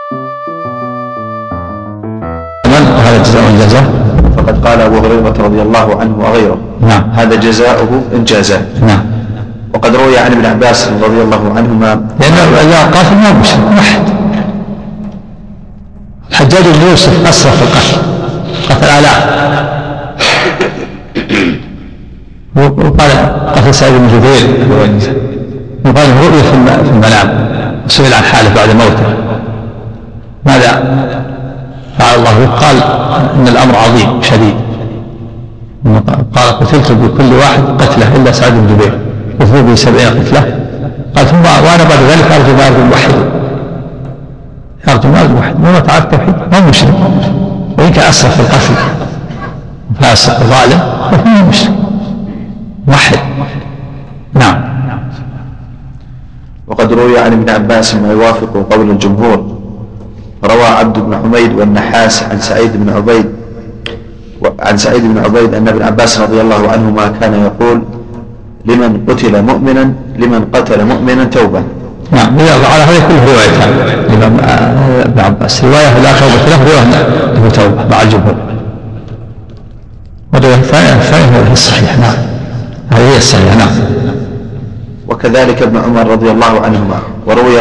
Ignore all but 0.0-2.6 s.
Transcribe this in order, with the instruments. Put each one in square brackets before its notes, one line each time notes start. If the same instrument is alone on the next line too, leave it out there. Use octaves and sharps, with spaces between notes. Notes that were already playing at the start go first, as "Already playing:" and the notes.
Already playing: [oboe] D5
[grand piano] C3
E3
B2
B2
A2
F2
G#2
G#2
A2
[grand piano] E2 [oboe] E5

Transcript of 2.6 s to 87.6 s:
من؟ وهذا جزاء جزاء. فقد قال أبو هريرة رضي الله عنه وغيره. نعم. هذا جزاؤه إن جازاه. نعم. وقد روي عن ابن عباس رضي الله عنهما. لأن القاتل ما مشرك واحد الحجاج بن يوسف أسرف في القتل قتل آلاف وقال قتل سعيد بن جبير. وقال رؤية في المنام سئل عن حاله بعد موته. ماذا؟ فعل الله قال إن الأمر عظيم شديد. قال قتلت بكل واحد قتله إلا سعد بن جبير. وفوا بي سبعين قتلة. قال ثم وأنا بعد ذلك أرجو ما ارجو الوحيد أرجو ما ارجو الوحيد وما تعرف التوحيد ما مشرك. وإن كان أسرف في القتل. فاسق ظالم فهو مشرك. موحد نعم. وقد روي عن ابن عباس ما يوافق قول الجمهور. روى عبد بن حميد والنحاس عن سعيد بن عبيد عن سعيد بن عبيد أن ابن عباس رضي الله عنهما كان يقول لمن قتل مؤمنا لمن قتل مؤمنا توبة. نعم على هذه كلها روايتان الإمام ابن عباس. رواية لا توبة له رواية له توبة مع الجمهور. والرواية الثانية الثانية هي الصحيح نعم. هذه هي الصحيحة نعم. وكذلك ابن عمر رضي الله عنهما وروي